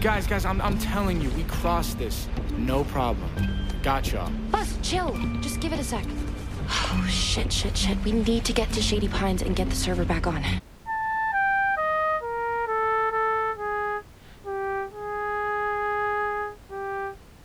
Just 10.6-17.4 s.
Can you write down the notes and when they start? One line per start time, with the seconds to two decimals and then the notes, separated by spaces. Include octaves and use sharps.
10.88 A5
11.33 G5
11.77 D#5
12.23 A#4
12.67 A4
13.11 A4
13.57 G#4
14.46 G4
14.92 G#4
16.71 G4